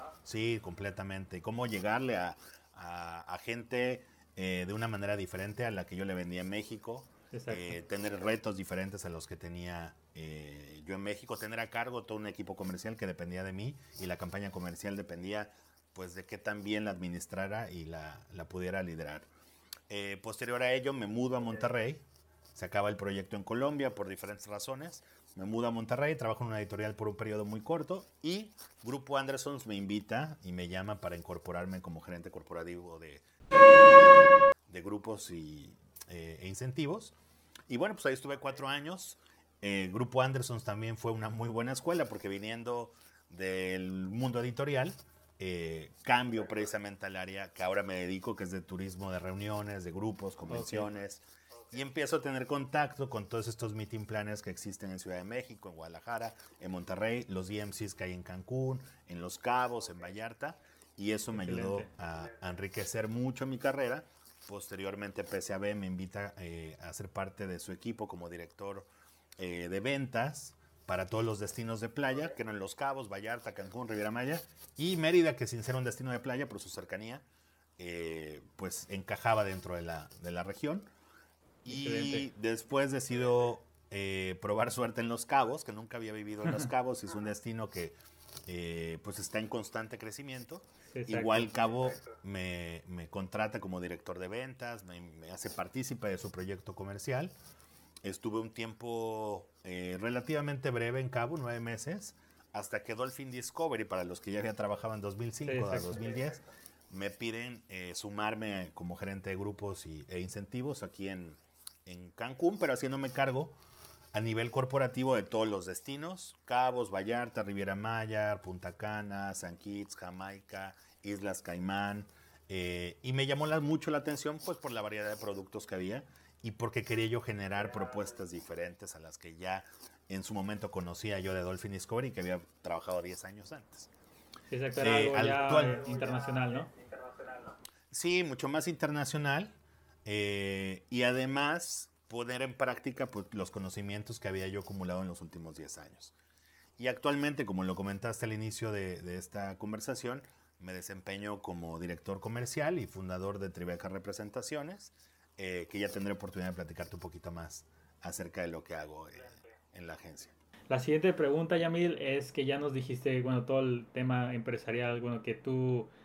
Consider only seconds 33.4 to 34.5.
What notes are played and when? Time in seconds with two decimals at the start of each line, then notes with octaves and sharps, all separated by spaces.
33.54 C#5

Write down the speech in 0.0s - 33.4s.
Sí, completamente. Y cómo llegarle a, a, a gente eh, de una manera diferente a la que yo le vendía en México. Eh, tener retos diferentes a los que tenía eh, yo en México, tener a cargo todo un equipo comercial que dependía de mí y la campaña comercial dependía pues de que también la administrara y la, la pudiera liderar. posterior a ello me mudo a Monterrey, se acaba el proyecto en Colombia por diferentes razones, me mudo a Monterrey, trabajo en una editorial por un periodo muy corto y Grupo Andersons me invita y me llama para incorporarme como gerente corporativo de